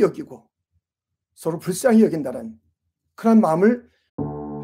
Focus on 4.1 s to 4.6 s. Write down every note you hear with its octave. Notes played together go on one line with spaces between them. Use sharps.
D2